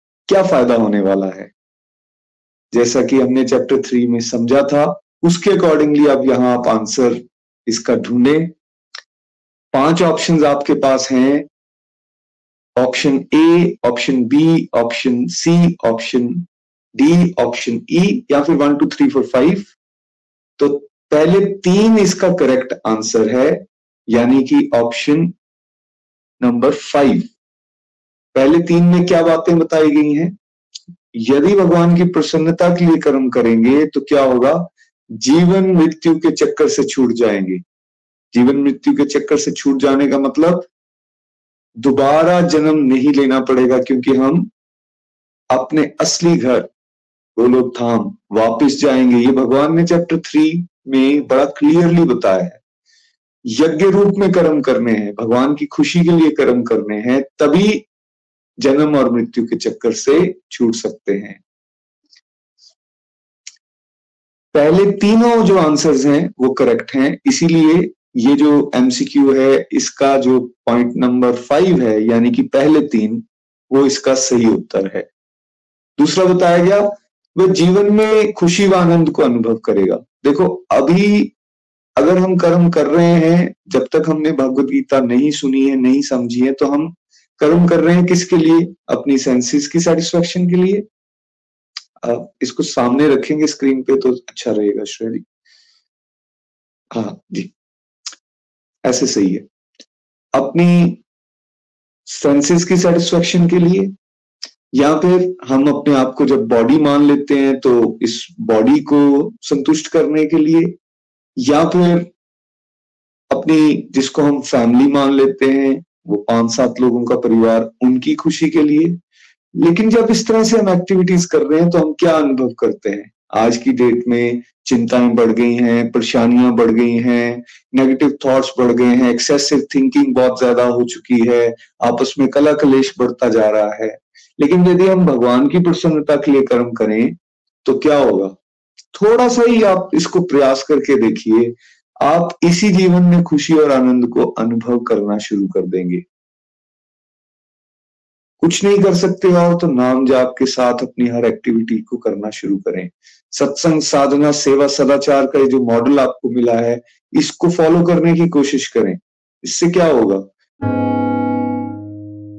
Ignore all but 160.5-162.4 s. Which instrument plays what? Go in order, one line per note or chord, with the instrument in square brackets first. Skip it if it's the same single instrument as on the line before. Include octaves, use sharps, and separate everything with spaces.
[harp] G#2 [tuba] B3 [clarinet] C#4